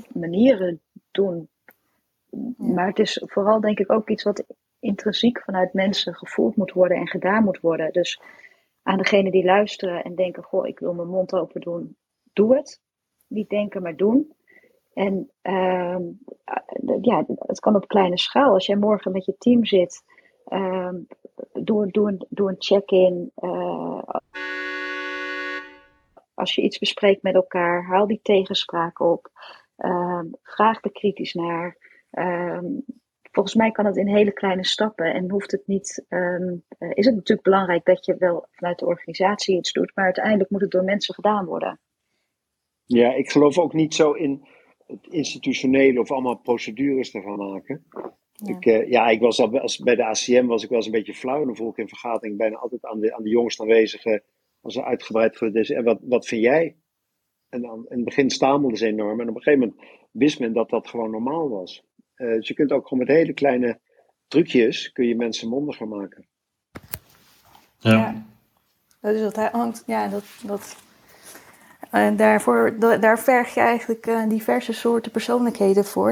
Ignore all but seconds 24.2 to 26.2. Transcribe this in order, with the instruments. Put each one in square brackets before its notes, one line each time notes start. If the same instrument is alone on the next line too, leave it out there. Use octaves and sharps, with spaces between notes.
[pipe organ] D4 F#4 B4 C#5